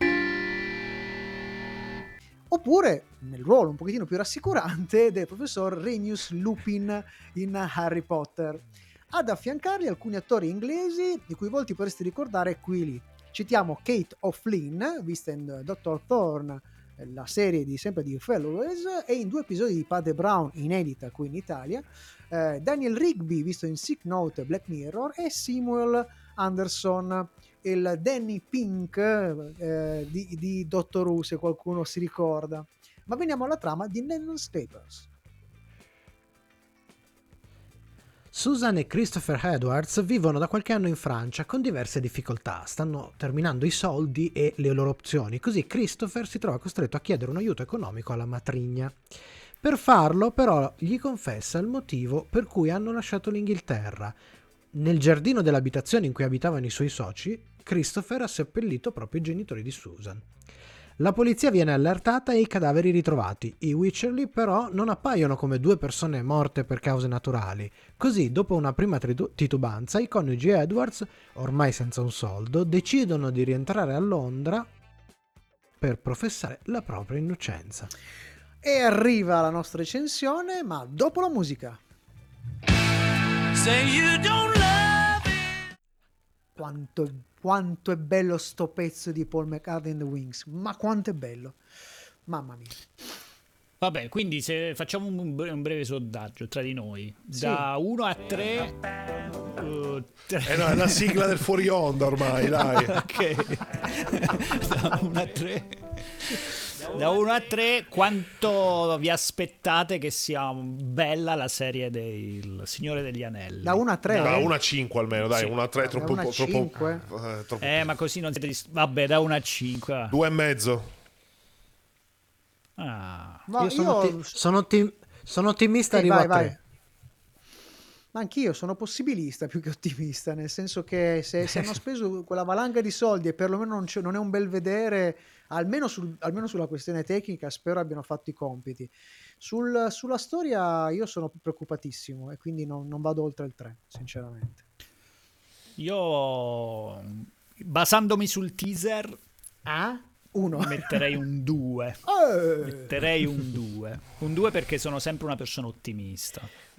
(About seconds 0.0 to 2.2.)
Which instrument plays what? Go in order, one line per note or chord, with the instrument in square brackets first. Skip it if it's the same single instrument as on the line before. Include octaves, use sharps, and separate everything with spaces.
[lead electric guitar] A#2 G3 [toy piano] D4 [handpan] F4 [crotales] A6 B6 D7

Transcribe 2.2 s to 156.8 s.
Oppure nel ruolo un pochettino più rassicurante del professor Remus Lupin in Harry Potter ad affiancargli alcuni attori inglesi di cui volti potreste ricordare qui lì. Citiamo Kate O'Flynn, vista in Dr. Thorne, eh, la serie di sempre di Fellows, e in due episodi di Padre Brown, inedita qui in Italia, eh, Daniel Rigby, visto in Sick Note Black Mirror, e Samuel Anderson, il Danny Pink eh, di, di Doctor Who, se qualcuno si ricorda. Ma veniamo alla trama di Landscapers. Susan e Christopher Edwards vivono da qualche anno in Francia con diverse difficoltà, stanno terminando i soldi e le loro opzioni, così Christopher si trova costretto a chiedere un aiuto economico alla matrigna. Per farlo però gli confessa il motivo per cui hanno lasciato l'Inghilterra. Nel giardino dell'abitazione in cui abitavano i suoi soci, Christopher ha seppellito proprio i genitori di Susan. La polizia viene allertata e i cadaveri ritrovati. I Witcherly però non appaiono come due persone morte per cause naturali. Così, dopo una prima titubanza, i coniugi Edwards, ormai senza un soldo, decidono di rientrare a Londra per professare la propria innocenza. E arriva la nostra recensione, ma dopo la musica. Quanto, quanto è bello sto pezzo di Paul McCartney and the Wings, ma quanto è bello. Mamma mia. Vabbè, quindi se facciamo un, bre- un breve sondaggio tra di noi, da 1 a 3... Eh no, è la sigla del fuori onda ormai, dai. ok. da 1 a 3. Da 1 a 3, quanto vi aspettate che sia bella la serie del Signore degli Anelli? Da 1 a 3? Da 1 a 5 almeno, dai, Sì. 1 a 3 è troppo... Da troppo cinque? eh, troppo Eh, ma così non siete... Vabbè, da 1 a 5. Due e mezzo. Ah. Ma io sono, io- otti- sono ottim- sono ottimista, Sì, arrivo vai, a vai. 3. Ma anch'io sono possibilista più che ottimista, nel senso che se, se hanno speso quella valanga di soldi e perlomeno non, c'è- non è un bel vedere, almeno, sul- almeno sulla questione tecnica, spero abbiano fatto i compiti. Sul- sulla storia io sono preoccupatissimo e quindi non, non vado oltre il 3, sinceramente. Io, basandomi sul teaser, Ah? Uno. metterei un 2. Eh, Metterei un 2. Un 2 perché sono sempre una persona ottimista.